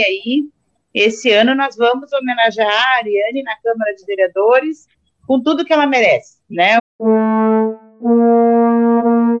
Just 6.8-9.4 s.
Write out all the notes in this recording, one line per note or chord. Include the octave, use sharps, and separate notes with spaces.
A3
A#3
A#3